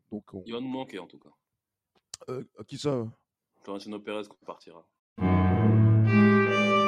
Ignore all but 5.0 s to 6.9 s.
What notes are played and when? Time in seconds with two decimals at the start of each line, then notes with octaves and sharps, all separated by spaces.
5.19 F#2 D#3
5.54 A2
6.06 G#3 G4
6.49 D5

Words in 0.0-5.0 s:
Donc, Il va nous manquer en tout cas. Euh, qui ça? Florentino Pérez partira.